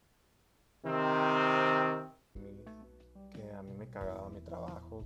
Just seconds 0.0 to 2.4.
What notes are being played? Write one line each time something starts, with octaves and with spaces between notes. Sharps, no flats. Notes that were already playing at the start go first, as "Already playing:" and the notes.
C3 D#3 C4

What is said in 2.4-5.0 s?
mí que a mí me cagaba mi trabajo,